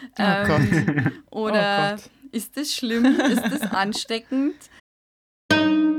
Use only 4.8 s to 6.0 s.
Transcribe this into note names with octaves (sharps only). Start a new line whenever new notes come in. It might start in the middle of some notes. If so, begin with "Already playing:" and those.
D#4